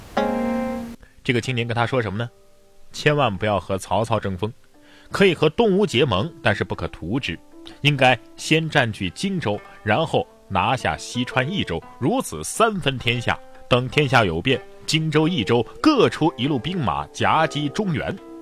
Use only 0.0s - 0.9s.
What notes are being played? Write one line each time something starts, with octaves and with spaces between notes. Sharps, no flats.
G#3 A#3 C4 C#4